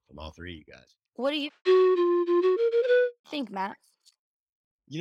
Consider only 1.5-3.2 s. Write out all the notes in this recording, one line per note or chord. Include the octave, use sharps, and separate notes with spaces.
F#4
F4
F4
F#4
A#4
A#4
C5
B4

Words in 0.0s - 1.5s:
from all three of you guys. What do you